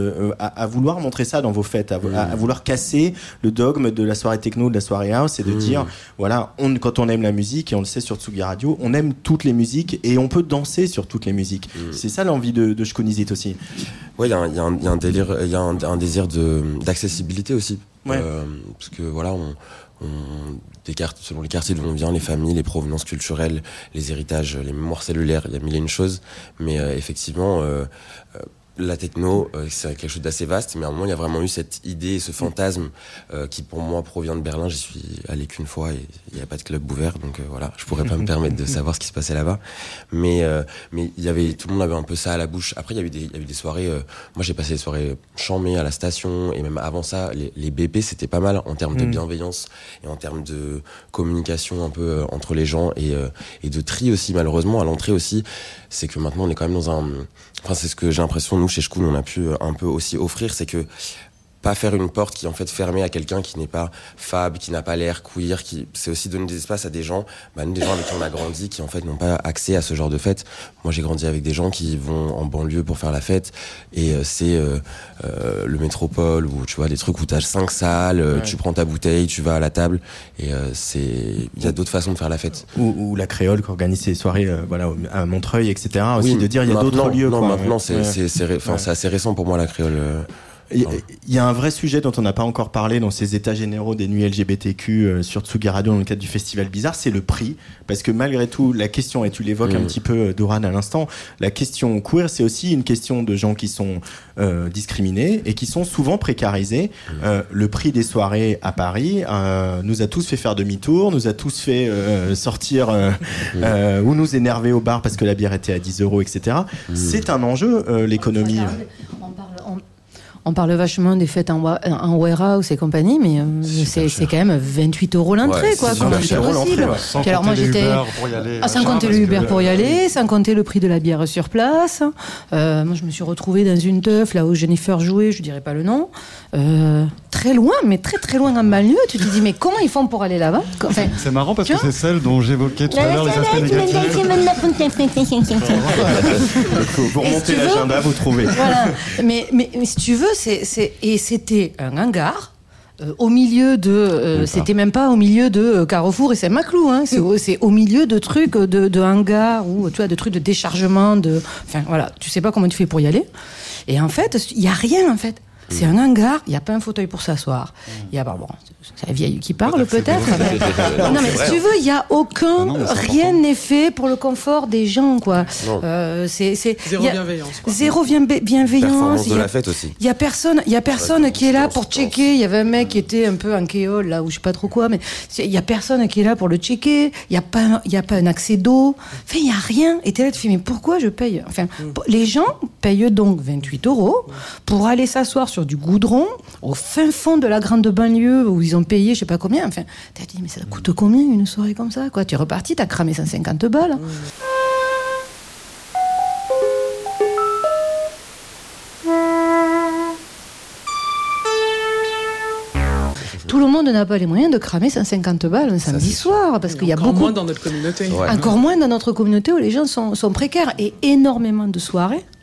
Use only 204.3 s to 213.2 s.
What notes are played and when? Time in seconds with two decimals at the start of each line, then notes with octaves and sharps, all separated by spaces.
204.44 C5
205.95 F#5
206.19 G5
206.50 C5
206.62 G#4
207.06 G5
207.21 G#4
207.38 E6
207.64 D#5
209.04 E4
210.87 D6
211.45 A4
212.04 A4
212.74 C#2